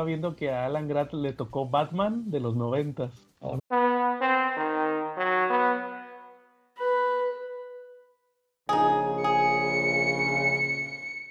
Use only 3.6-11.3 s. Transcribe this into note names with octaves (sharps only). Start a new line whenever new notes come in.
B3
C4
D#3
F#3
B3
B4
A#1 C#3 D#4 G#4
G#4 C#7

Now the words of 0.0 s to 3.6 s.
viendo que a Alan Grant le tocó Batman de los noventas.